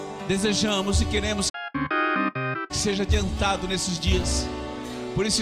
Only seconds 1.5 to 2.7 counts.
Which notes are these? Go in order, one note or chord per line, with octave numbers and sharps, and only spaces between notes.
F5 G#5
D2 C4 C#4
D#4 F4 F#4 G#4 D#5 G5
G3 C4 D4 D#4 D#5
C3 G4 D#5
E4 G4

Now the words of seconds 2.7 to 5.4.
que seja adiantado nesses dias. Por isso